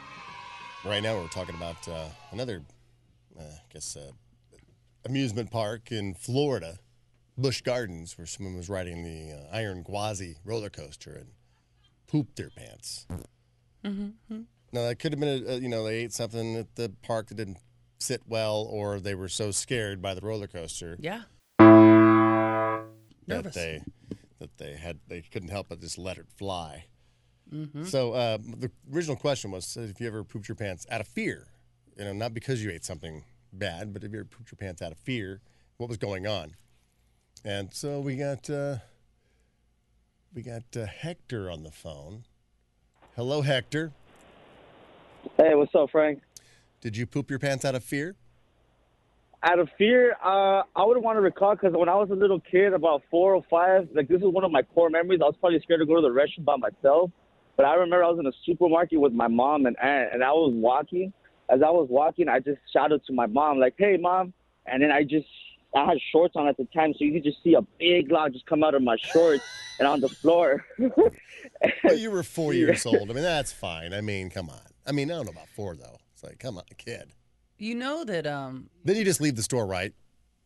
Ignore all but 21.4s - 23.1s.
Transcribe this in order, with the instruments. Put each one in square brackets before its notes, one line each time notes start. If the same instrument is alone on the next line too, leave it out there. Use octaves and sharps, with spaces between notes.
[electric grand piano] A2 E4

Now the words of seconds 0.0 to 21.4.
Right now, we're talking about uh, another, uh, I guess, uh, amusement park in Florida, Busch Gardens, where someone was riding the uh, Iron Gwazi roller coaster and pooped their pants. Mm-hmm. Now, that could have been, a, a, you know, they ate something at the park that didn't sit well, or they were so scared by the roller coaster Yeah,